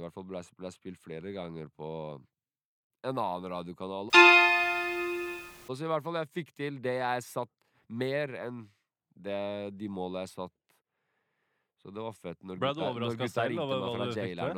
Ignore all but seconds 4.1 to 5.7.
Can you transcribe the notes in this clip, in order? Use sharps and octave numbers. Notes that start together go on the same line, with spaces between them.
F4 A5 D#6